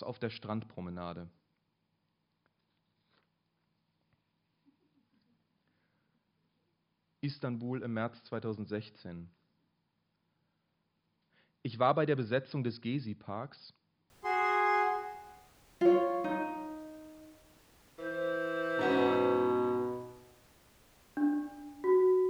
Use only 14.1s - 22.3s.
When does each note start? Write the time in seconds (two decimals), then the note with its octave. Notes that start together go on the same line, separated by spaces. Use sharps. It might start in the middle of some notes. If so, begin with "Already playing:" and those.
14.24 F#4 G#4 C6
15.81 F4 C#5
16.24 D#4
17.99 E3 C5
18.79 G#2 B2 B3 C#4
21.17 D4
21.84 F#4